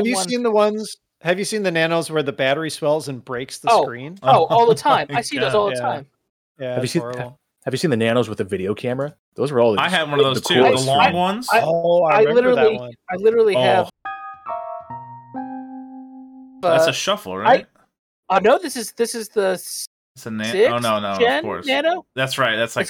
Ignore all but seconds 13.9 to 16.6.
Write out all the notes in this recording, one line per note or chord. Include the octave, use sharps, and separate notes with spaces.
G5 D#6 G#6
E5 F5 A#5 C#6 D6 E6
B2 A#5
C4 G5 G#5